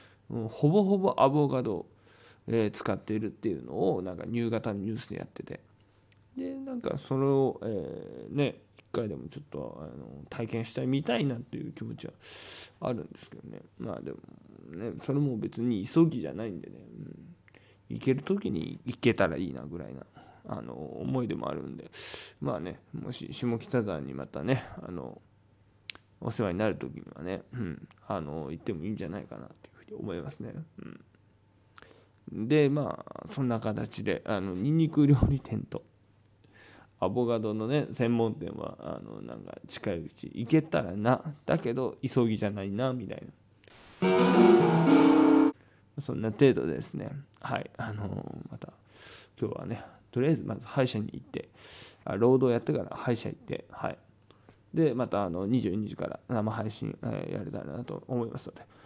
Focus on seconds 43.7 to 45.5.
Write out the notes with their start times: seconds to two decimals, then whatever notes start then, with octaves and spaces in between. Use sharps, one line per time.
44.02 F#3 A#4
44.18 F2 B3 A#4 B4
44.33 G#3 A#3 F4 F#4
44.60 E3 G#4 A#4
44.87 C#4 D#4 A4 A#4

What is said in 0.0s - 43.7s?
もうほぼほぼアボカド、えー、使っているっていうのを、なんか夕方のニュースでやってて。で、なんかそれを、えー、ね、一回でもちょっとあの体験したいみたいなっていう気持ちはあるんですけどね。まあでもね、それも別に急ぎじゃないんでね、うん、行ける時に行けたらいいなぐらいな、あの、思いでもあるんで、まあね、もし下北沢にまたね、あの、お世話になる時にはね、うん、あの、行ってもいいんじゃないかなっていうふうに思いますね。うん。で、まあ、そんな形で、あの、ニンニク料理店と、アボカドのね、専門店は、あの、なんか近いうち行けたらな、だけど急ぎじゃないな、みたい